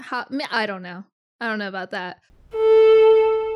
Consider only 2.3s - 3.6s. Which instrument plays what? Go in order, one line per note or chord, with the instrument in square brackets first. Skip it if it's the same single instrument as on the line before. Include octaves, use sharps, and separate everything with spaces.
[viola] A4